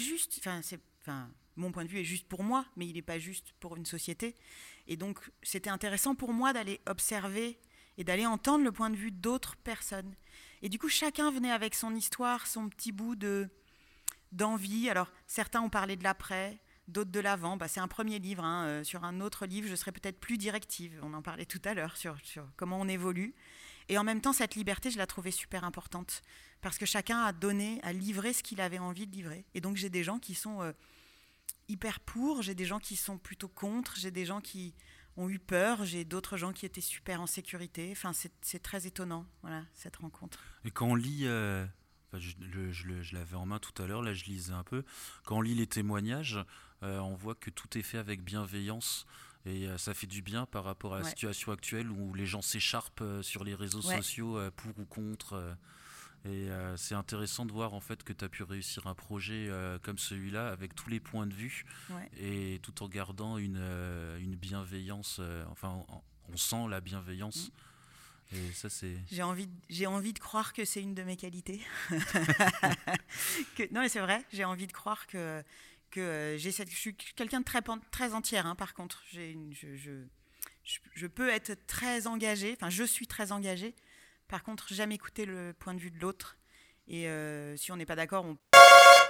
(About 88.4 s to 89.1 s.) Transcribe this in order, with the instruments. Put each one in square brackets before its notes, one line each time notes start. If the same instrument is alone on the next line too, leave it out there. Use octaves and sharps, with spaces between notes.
[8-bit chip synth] C#5 F5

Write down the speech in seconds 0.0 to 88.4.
juste. Enfin, c'est, mon point de vue est juste pour moi, mais il n'est pas juste pour une société. Et donc, c'était intéressant pour moi d'aller observer et d'aller entendre le point de vue d'autres personnes. Et du coup, chacun venait avec son histoire, son petit bout de d'envie. Alors, certains ont parlé de l'après, d'autres de l'avant. Bah, c'est un premier livre. Hein. Euh, sur un autre livre, je serais peut-être plus directive. On en parlait tout à l'heure sur, comment on évolue. Et en même temps, cette liberté, je la trouvais super importante. Parce que chacun a donné, a livré ce qu'il avait envie de livrer. Et donc, j'ai des gens qui sont euh, hyper pour, j'ai des gens qui sont plutôt contre, j'ai des gens qui ont eu peur, j'ai d'autres gens qui étaient super en sécurité. Enfin, c'est très étonnant, voilà, cette rencontre. Et quand on lit. Euh, je, je l'avais en main tout à l'heure, là je lisais un peu. Quand on lit les témoignages, euh, on voit que tout est fait avec bienveillance. Et euh, ça fait du bien par rapport à la situation actuelle où les gens s'écharpent euh, sur les réseaux sociaux pour ou contre. Et c'est intéressant de voir en fait que tu as pu réussir un projet comme celui-là avec tous les points de vue et tout en gardant une, une bienveillance. enfin, on, sent la bienveillance. Mm. Et ça, c'est. J'ai envie, j'ai envie de croire que c'est une de mes qualités. non, mais c'est vrai. J'ai envie de croire que euh, j'ai cette, je suis quelqu'un de très, très entière, hein, par contre. Je, je, je, peux être très engagée, enfin, je suis très engagée. Par contre, j'aime écouter le point de vue de l'autre. Et euh, si on n'est pas d'accord,